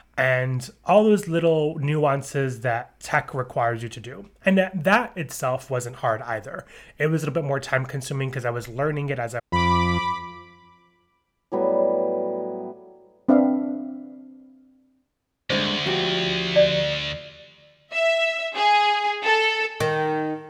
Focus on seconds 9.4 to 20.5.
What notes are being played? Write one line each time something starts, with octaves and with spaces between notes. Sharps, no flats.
F2 B5 D6
A2 F#3 G3 B3
C4 D4 B4 E5 F5
D2 G2 D3 G#3 C5
F3 F#4 G4
D5
E5
G#4
A4
D#3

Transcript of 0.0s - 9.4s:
and all those little nuances that tech requires you to do. And that, that itself wasn't hard either. It was a little bit more time consuming because I was learning it as I